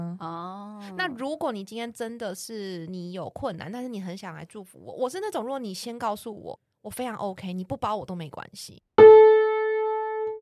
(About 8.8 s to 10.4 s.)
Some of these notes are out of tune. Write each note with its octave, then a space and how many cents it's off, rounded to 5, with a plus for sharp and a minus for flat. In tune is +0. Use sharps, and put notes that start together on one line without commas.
A4 -20